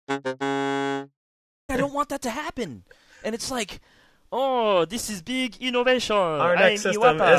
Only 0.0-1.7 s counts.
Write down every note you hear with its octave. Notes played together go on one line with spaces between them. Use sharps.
C#3
C3
C#3